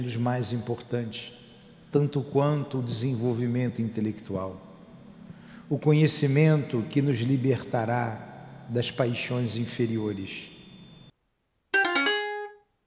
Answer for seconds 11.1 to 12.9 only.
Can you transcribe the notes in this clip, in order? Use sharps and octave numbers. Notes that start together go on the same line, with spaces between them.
G4
F4
C#4
G#4